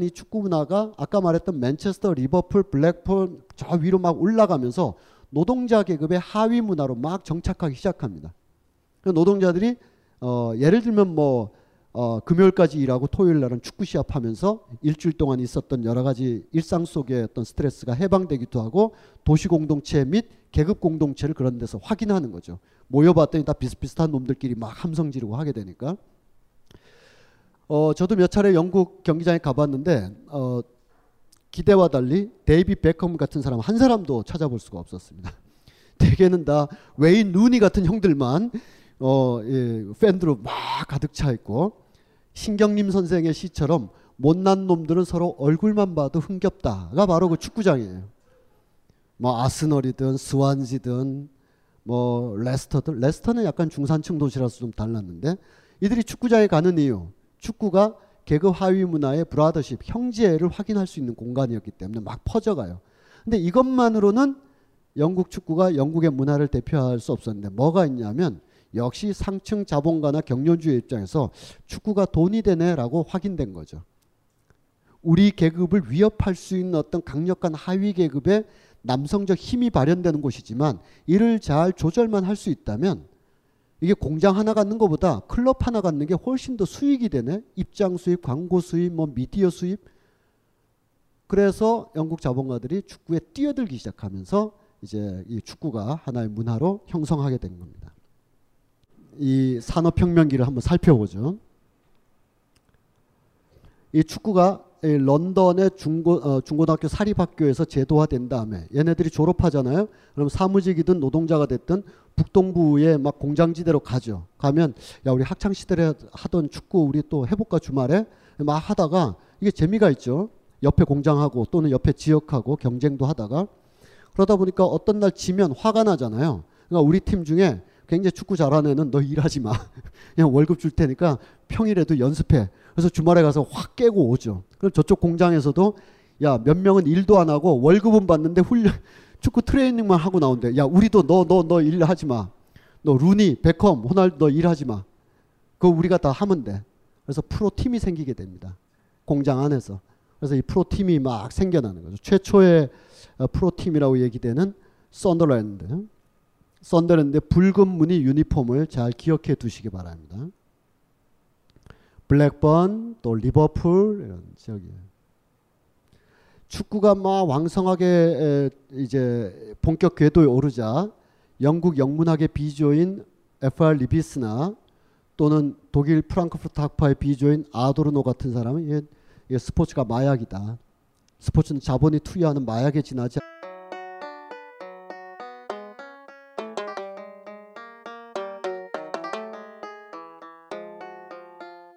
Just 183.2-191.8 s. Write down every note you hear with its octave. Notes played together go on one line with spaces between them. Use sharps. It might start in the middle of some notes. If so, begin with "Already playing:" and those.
Already playing: E4
F#3
F#4
D4
B4
F#3
F#4
B3
G#3 B3
C#4
C#4
E3 A3
G#3
G4
G3
G#3
G#3
A#3
A#3
G3 A#3
F#3 A#4
D#3 F#3
E3
G4
A3
G#3
G#4
E3
E3
F3 G#3
F#4
F3
F4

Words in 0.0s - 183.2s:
이 축구 문화가 아까 말했던 맨체스터, 리버풀, 블랙폴 저 위로 막 올라가면서 노동자 계급의 하위 문화로 막 정착하기 시작합니다. 노동자들이 어 예를 들면 뭐 어, 금요일까지 일하고 토요일 날은 축구 시합하면서 일주일 동안 있었던 여러 가지 일상 속의 어떤 스트레스가 해방되기도 하고 도시 공동체 및 계급 공동체를 그런 데서 확인하는 거죠. 모여봤더니 다 비슷비슷한 놈들끼리 막 함성 지르고 하게 되니까. 어, 저도 몇 차례 영국 경기장에 가봤는데 어, 기대와 달리 데이비드 베컴 같은 사람 한 사람도 찾아볼 수가 없었습니다. 대개는 다 웨인 루니 같은 형들만 어, 예, 팬들로 막 가득 차 있고 신경림 선생의 시처럼 못난 놈들은 서로 얼굴만 봐도 흥겹다가 바로 그 축구장이에요. 뭐 아스널이든 스완지든 뭐 레스터든 레스터는 약간 중산층 도시라서 좀 달랐는데 이들이 축구장에 가는 이유 축구가 계급 하위 문화의 브라더십 형제를 확인할 수 있는 공간이었기 때문에 막 퍼져가요. 근데 이것만으로는 영국 축구가 영국의 문화를 대표할 수 없었는데 뭐가 있냐면 역시 상층 자본가나 경륜주의 입장에서 축구가 돈이 되네라고 확인된 거죠. 우리 계급을 위협할 수 있는 어떤 강력한 하위 계급의 남성적 힘이 발현되는 곳이지만 이를 잘 조절만 할수 있다면 이게 공장 하나 갖는 것보다 클럽 하나 갖는 게 훨씬 더 수익이 되네. 입장 수입, 광고 수입, 뭐 미디어 수입. 그래서 영국 자본가들이 축구에 뛰어들기 시작하면서 이제 이 축구가 하나의 문화로 형성하게 된 겁니다. 이 산업혁명기를 한번 살펴보죠. 이 축구가 이 런던의 중고, 어, 중고등학교 사립학교에서 제도화된 다음에 얘네들이 졸업하잖아요. 그럼 사무직이든 노동자가 됐든 북동부에 막 공장지대로 가죠. 가면 야 우리 학창 시절에 하던 축구 우리 또 해볼까 주말에 막 하다가 이게 재미가 있죠. 옆에 공장하고 또는 옆에 지역하고 경쟁도 하다가 그러다 보니까 어떤 날 지면 화가 나잖아요. 그러니까 우리 팀 중에 굉장히 축구 잘하는 애는 너 일하지 마. 그냥 월급 줄 테니까 평일에도 연습해. 그래서 주말에 가서 확 깨고 오죠. 그럼 저쪽 공장에서도 야몇 명은 일도 안 하고 월급은 받는데 훈련 축구 트레이닝만 하고 나온대. 야 우리도 너너너 일하지 마. 너 루니, 베컴, 호날두 너 일하지 마. 그거 우리가 다 하면 돼. 그래서 프로 팀이 생기게 됩니다. 공장 안에서. 그래서 이 프로 팀이 막 생겨나는 거죠. 최초의 어, 프로 팀이라고 얘기되는 썬더랜드. 썬더랜드 붉은 무늬 유니폼을 잘 기억해 두시기 바랍니다. 블랙번 또 리버풀 이런 지역이에요. 축구가 막 왕성하게 이제 본격 궤도에 오르자 영국 영문학의 비조인 F.R. 리비스나 또는 독일 프랑크푸르트 학파의 비조인 아도르노 같은 사람은 스포츠가 마약이다. 스포츠는 자본이 투여하는 마약에 지나지